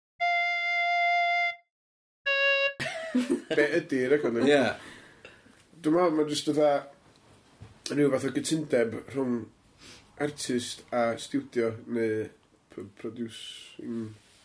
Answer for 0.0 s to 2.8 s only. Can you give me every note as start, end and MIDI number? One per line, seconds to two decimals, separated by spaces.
0.20 1.50 77
2.26 2.66 73